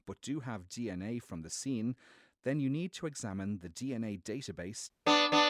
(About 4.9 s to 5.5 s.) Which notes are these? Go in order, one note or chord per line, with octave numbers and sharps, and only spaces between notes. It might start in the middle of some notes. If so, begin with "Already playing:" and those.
B3 D4
B3 D4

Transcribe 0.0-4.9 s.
but do have DNA from the scene, then you need to examine the DNA database